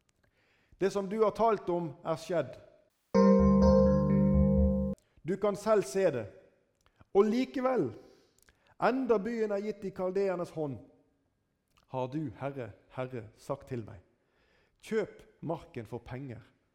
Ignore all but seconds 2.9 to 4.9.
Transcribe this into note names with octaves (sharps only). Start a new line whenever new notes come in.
G3 A#4 C5
D2
D2 A#4 C5
D3
G3
D2
D2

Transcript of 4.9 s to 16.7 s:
Du kan selv se det. Og likevel, enda byen er gitt i kaldeernes hånd, har du, Herre, Herre, sagt til meg, kjøp marken for penger